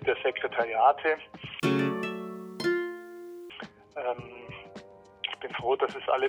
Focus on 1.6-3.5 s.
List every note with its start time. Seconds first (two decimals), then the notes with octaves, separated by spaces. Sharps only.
1.63 C#3 F#3 A3 C#4
1.79 D5
2.03 E5
2.60 F4 C6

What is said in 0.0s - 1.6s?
der Sekretariate.